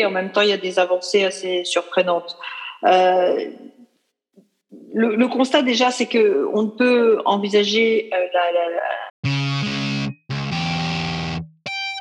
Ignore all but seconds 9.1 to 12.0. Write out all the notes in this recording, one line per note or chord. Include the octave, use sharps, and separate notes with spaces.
C#3
C#3 G#3
C#2
E2 G4
G5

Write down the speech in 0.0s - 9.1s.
En même temps, il y a des avancées assez surprenantes. Euh, le, le, constat déjà, c'est que on ne peut envisager, euh, la, la, la,